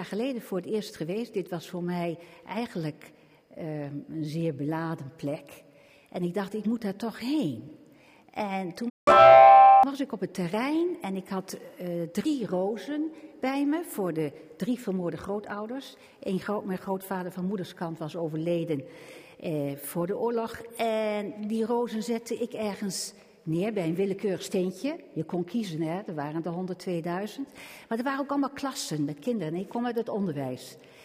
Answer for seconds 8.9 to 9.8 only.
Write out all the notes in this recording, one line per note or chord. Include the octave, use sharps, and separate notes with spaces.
D5 E5 G5 C6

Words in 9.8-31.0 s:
was ik op het terrein en ik had eh, drie rozen bij me voor de drie vermoorde grootouders. Eén groot, mijn grootvader van moederskant was overleden eh, voor de oorlog. En die rozen zette ik ergens neer bij een willekeurig steentje. Je kon kiezen, hè? er waren er 102.000. Maar er waren ook allemaal klassen met kinderen en ik kom uit het onderwijs.